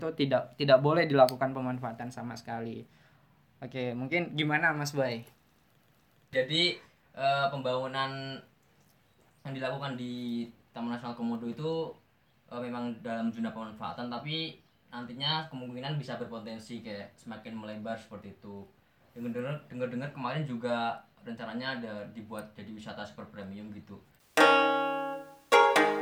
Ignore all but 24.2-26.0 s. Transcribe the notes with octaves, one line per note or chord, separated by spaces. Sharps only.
D#3 C#4
G#4 A#4 C#5
D#3 G#3